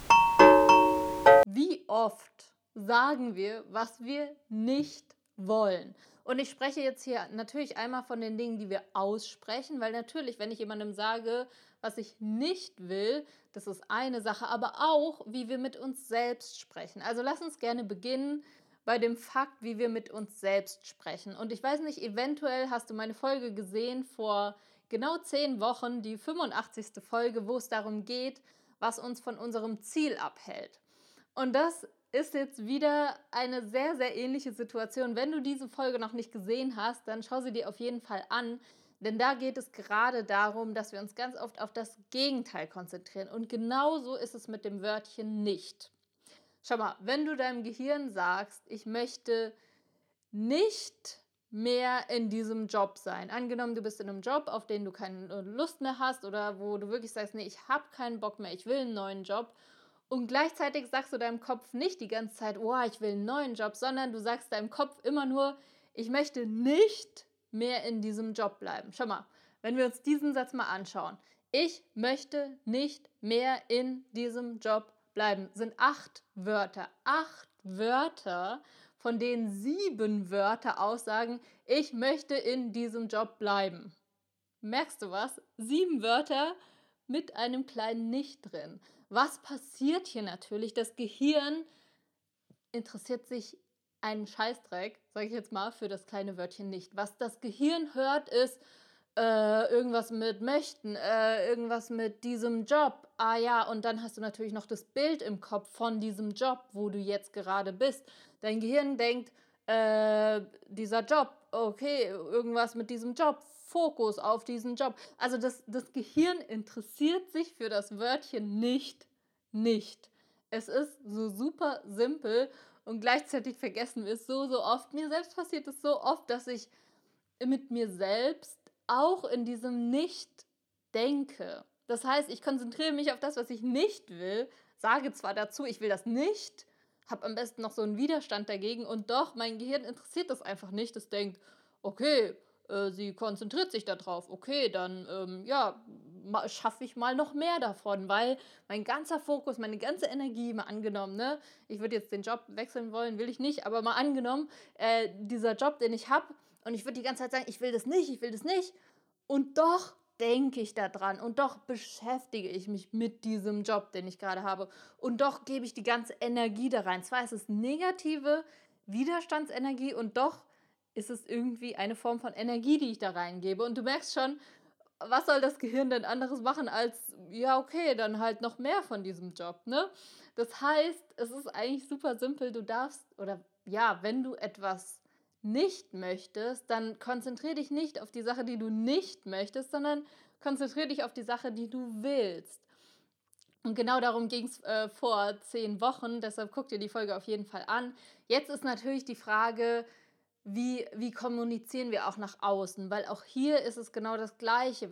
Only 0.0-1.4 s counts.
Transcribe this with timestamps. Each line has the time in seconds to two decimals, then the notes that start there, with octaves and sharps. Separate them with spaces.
0.10 A#5 C#6
0.39 D#4 F#4 A4 C#5 A#5 C#6
0.69 A#5 C#6
1.26 A4 C#5 F5 A5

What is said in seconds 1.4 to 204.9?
Wie oft sagen wir, was wir nicht wollen. Und ich spreche jetzt hier natürlich einmal von den Dingen, die wir aussprechen, weil natürlich, wenn ich jemandem sage, was ich nicht will, das ist eine Sache, aber auch, wie wir mit uns selbst sprechen. Also lass uns gerne beginnen bei dem Fakt, wie wir mit uns selbst sprechen. Und ich weiß nicht, eventuell hast du meine Folge gesehen vor genau zehn Wochen, die 85. Folge, wo es darum geht, was uns von unserem Ziel abhält. Und das ist jetzt wieder eine sehr, sehr ähnliche Situation. Wenn du diese Folge noch nicht gesehen hast, dann schau sie dir auf jeden Fall an. Denn da geht es gerade darum, dass wir uns ganz oft auf das Gegenteil konzentrieren. Und genauso ist es mit dem Wörtchen nicht. Schau mal, wenn du deinem Gehirn sagst, ich möchte nicht mehr in diesem Job sein. Angenommen, du bist in einem Job, auf den du keine Lust mehr hast oder wo du wirklich sagst, nee, ich habe keinen Bock mehr, ich will einen neuen Job und gleichzeitig sagst du deinem Kopf nicht die ganze Zeit, oh, ich will einen neuen Job, sondern du sagst deinem Kopf immer nur, ich möchte nicht mehr in diesem Job bleiben. Schau mal, wenn wir uns diesen Satz mal anschauen. Ich möchte nicht mehr in diesem Job bleiben. Sind acht Wörter. Acht Wörter, von denen sieben Wörter aussagen, ich möchte in diesem Job bleiben. Merkst du was? Sieben Wörter mit einem kleinen Nicht drin. Was passiert hier natürlich? Das Gehirn interessiert sich einen Scheißdreck, sage ich jetzt mal, für das kleine Wörtchen nicht. Was das Gehirn hört, ist äh, irgendwas mit möchten, äh, irgendwas mit diesem Job. Ah ja, und dann hast du natürlich noch das Bild im Kopf von diesem Job, wo du jetzt gerade bist. Dein Gehirn denkt, äh, dieser Job, okay, irgendwas mit diesem Job, Fokus auf diesen Job. Also das, das Gehirn interessiert sich für das Wörtchen nicht, nicht. Es ist so super simpel und gleichzeitig vergessen wir es so, so oft. Mir selbst passiert es so oft, dass ich mit mir selbst auch in diesem Nicht denke. Das heißt, ich konzentriere mich auf das, was ich nicht will, sage zwar dazu, ich will das nicht, habe am besten noch so einen Widerstand dagegen und doch, mein Gehirn interessiert das einfach nicht. Es denkt, okay, äh, sie konzentriert sich darauf, okay, dann ähm, ja, schaffe ich mal noch mehr davon, weil mein ganzer Fokus, meine ganze Energie, mal angenommen, ne, ich würde jetzt den Job wechseln wollen, will ich nicht, aber mal angenommen, äh, dieser Job, den ich habe, und ich würde die ganze Zeit sagen, ich will das nicht, ich will das nicht, und doch denke ich daran und doch beschäftige ich mich mit diesem Job, den ich gerade habe und doch gebe ich die ganze Energie da rein. Zwar ist es negative Widerstandsenergie und doch ist es irgendwie eine Form von Energie, die ich da reingebe. Und du merkst schon, was soll das Gehirn denn anderes machen als, ja, okay, dann halt noch mehr von diesem Job, ne? Das heißt, es ist eigentlich super simpel. Du darfst, oder ja, wenn du etwas nicht möchtest, dann konzentriere dich nicht auf die Sache, die du nicht möchtest, sondern konzentriere dich auf die Sache, die du willst. Und genau darum ging es äh, vor zehn Wochen, deshalb guck dir die Folge auf jeden Fall an. Jetzt ist natürlich die Frage, wie, wie kommunizieren wir auch nach außen, weil auch hier ist es genau das Gleiche.